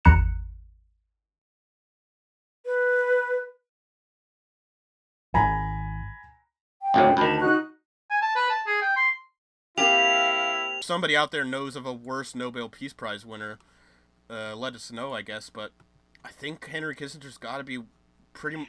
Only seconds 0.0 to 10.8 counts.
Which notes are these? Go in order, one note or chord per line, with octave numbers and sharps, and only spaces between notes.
G#1 E2 A#5 F#6 C#7 E7
B4
G#1 G#5 A#5 B5
G5
G#1 D2 A2
D2 D#3 A5 B5
D#4 F#4 F#6
G#5
A5
B4
A5
G#4
G5
C6
A#3 C4 E4 G4 F5 F7